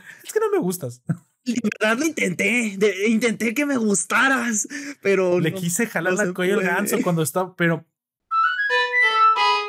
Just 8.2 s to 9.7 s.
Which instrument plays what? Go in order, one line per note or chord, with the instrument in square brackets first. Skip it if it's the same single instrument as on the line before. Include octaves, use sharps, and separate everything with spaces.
[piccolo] E6
F#6
G#6
[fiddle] B4 [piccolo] A6
[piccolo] B6
[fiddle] A4
[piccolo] E6
[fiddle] G#4 [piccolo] B5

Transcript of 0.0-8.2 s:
Es que no me gustas. De verdad lo intenté, intenté que me gustaras, pero. Le quise jalar la cuello al ganso cuando estaba, pero